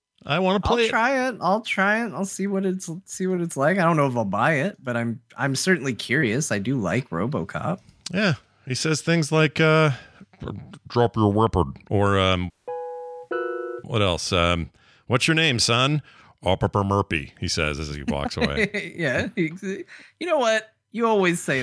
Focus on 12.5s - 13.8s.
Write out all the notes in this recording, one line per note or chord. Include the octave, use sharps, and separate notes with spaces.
B4 G#5
F4 F#4 A#4 B4 E6 F#6